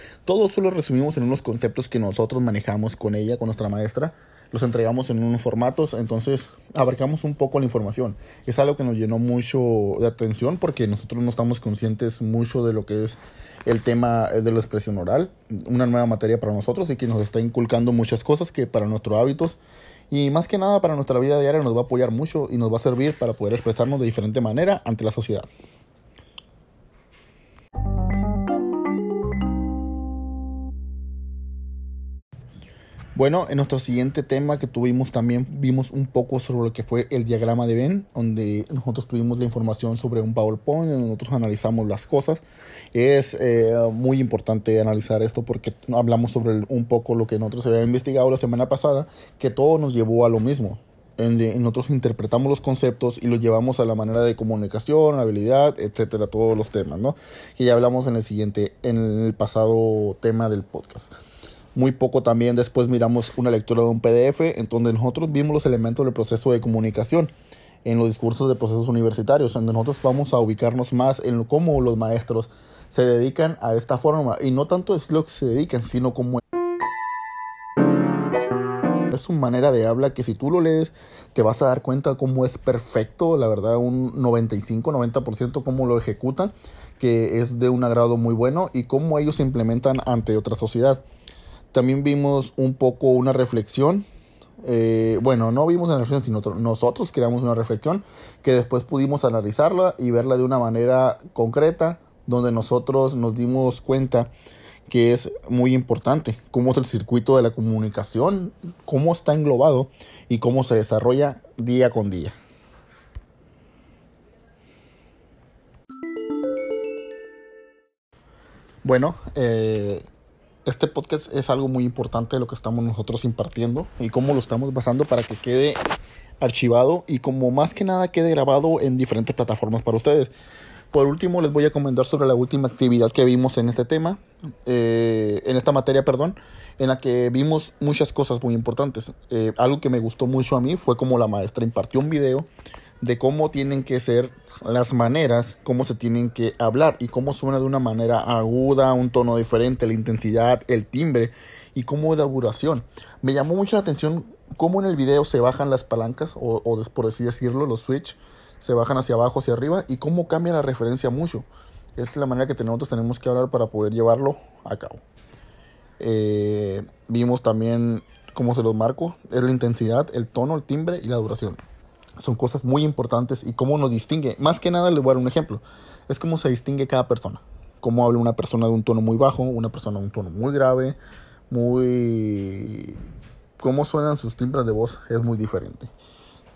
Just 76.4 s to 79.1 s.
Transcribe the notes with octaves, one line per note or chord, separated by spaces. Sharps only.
F4
A5 B5 A#6
C#3 F3 F#3 A3 D4 D#4
F#4 B4 D#5 A5
B2 G4
D#3 F3 B3 D4 F4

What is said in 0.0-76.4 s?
Todo eso lo resumimos en unos conceptos que nosotros manejamos con ella, con nuestra maestra, los entregamos en unos formatos, entonces abarcamos un poco la información. Es algo que nos llenó mucho de atención porque nosotros no estamos conscientes mucho de lo que es el tema de la expresión oral, una nueva materia para nosotros y que nos está inculcando muchas cosas que para nuestros hábitos y más que nada para nuestra vida diaria nos va a apoyar mucho y nos va a servir para poder expresarnos de diferente manera ante la sociedad. Bueno, en nuestro siguiente tema que tuvimos también vimos un poco sobre lo que fue el diagrama de Venn, donde nosotros tuvimos la información sobre un PowerPoint, donde nosotros analizamos las cosas. Es eh, muy importante analizar esto porque hablamos sobre un poco lo que nosotros habíamos investigado la semana pasada, que todo nos llevó a lo mismo. En, nosotros interpretamos los conceptos y los llevamos a la manera de comunicación, habilidad, etcétera, todos los temas, ¿no? Que ya hablamos en el siguiente, en el pasado tema del podcast. Muy poco también después miramos una lectura de un PDF en donde nosotros vimos los elementos del proceso de comunicación en los discursos de procesos universitarios, donde nosotros vamos a ubicarnos más en cómo los maestros se dedican a esta forma y no tanto es lo que se dedican, sino como